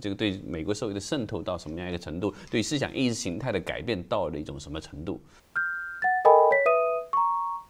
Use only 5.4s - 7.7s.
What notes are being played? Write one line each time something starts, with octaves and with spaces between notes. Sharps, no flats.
F6 G6
F#5 A6
A4 A#4 D#5 G5 G#5 B5
C#5 B6
B4 E5 D#6 D#7
A#5 C#6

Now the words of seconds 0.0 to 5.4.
这个对美国社会的渗透到什么样一个程度？对思想意识形态的改变到了一种什么程度？